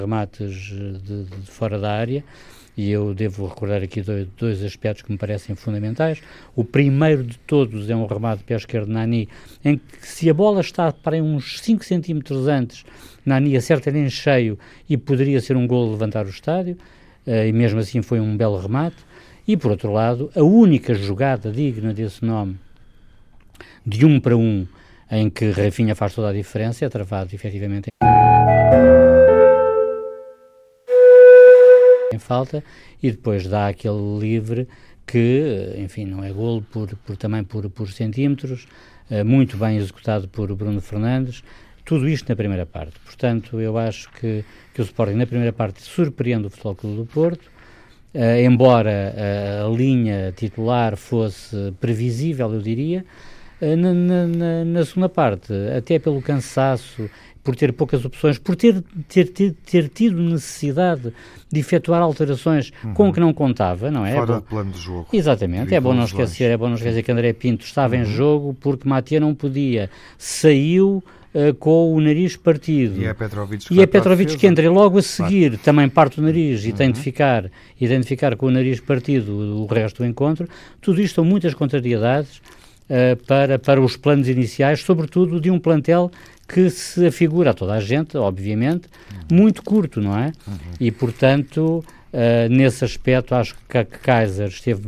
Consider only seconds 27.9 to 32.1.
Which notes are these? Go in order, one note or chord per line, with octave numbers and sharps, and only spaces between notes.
D#1 F#5 G#5
E5
E2 C5
A4
B4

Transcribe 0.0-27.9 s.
remates de, de fora da área, e eu devo recordar aqui dois, dois, aspectos que me parecem fundamentais. O primeiro de todos é um remate de pé esquerdo de Nani, em que se a bola está para uns 5 centímetros antes, Nani acerta-lhe em cheio e poderia ser um gol levantar o estádio, e mesmo assim foi um belo remate. E por outro lado, a única jogada digna desse nome, de um para um, em que Rafinha faz toda a diferença, é travado efetivamente